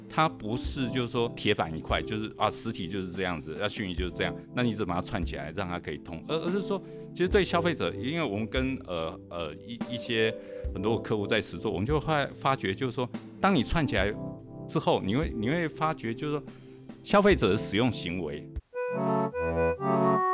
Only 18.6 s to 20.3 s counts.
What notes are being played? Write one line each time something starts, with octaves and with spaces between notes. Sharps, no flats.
B4
C#3 F#3 A3
A4
E2 B4
B4
C#3 F#3 A3 G4
F#4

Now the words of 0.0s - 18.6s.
它不是就是说铁板一块，就是啊实体就是这样子，那虚拟就是这样，那你怎么把它串起来，让它可以通？而而是说，其实对消费者，因为我们跟呃呃一一些很多客户在实做，我们就会发觉，就是说，当你串起来之后，你会你会发觉，就是说，消费者的使用行为，